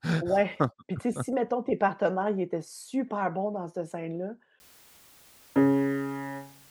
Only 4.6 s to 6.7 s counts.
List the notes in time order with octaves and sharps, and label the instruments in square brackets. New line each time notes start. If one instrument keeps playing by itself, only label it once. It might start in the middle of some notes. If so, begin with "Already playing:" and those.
[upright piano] C#3